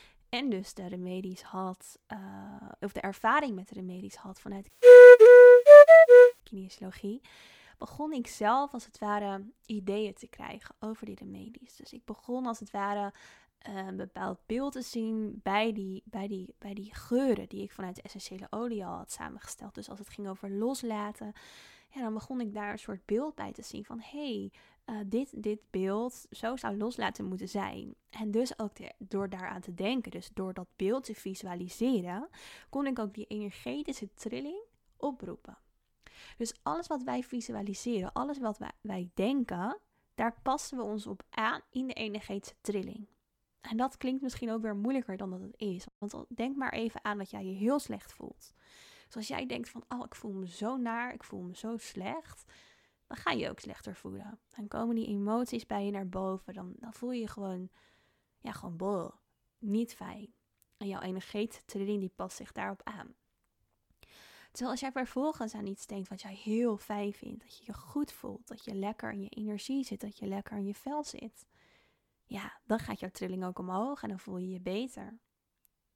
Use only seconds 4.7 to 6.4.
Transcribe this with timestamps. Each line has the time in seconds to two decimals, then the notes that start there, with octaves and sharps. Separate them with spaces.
4.84 B4
5.20 A4
5.26 B4
5.67 D5
5.88 E5
6.08 B4